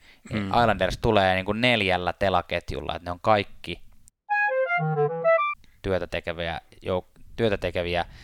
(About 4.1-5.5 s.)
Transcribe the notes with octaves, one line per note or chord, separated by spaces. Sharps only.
G#5
C5
F5
D#3
D3
E3
E5
D6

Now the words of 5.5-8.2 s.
työtä tekeviä, jouk- työtä tekeviä